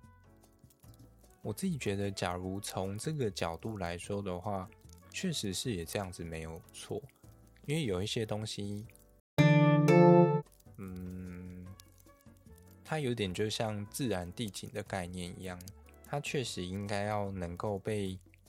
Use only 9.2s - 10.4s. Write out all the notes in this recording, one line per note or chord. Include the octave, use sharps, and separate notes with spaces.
D3 E3 D4
F3 A4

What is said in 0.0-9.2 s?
我自己觉得，假如从这个角度来说的话，确实是也这样子没有错。因为有一些东西，